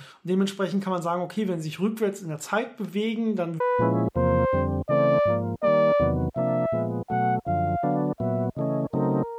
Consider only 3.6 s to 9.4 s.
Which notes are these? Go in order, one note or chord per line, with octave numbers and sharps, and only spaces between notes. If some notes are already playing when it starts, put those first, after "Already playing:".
Already playing: B4
A#2 F3 G#3 C#4 E4
E2 C3 F3 A#3 C5
F2 D3 G3 C4
C#3 E3 A3 C4 D5
G#2 F3 A#3
D#3 G3 A#3 D5
E2 C3 D#3 F#3 B3
C3 F3 A#3 D4 E5
A#2 F3 G#3 B3
B2 F#3 A3 F#5
F#2 D3 F3 F5
D3 F#3 B3 D4
A#2 F#3 B3 E5
C#3 E3 A3 C#4 D#5
C#3 F#3 A3 C4 D#4 A#4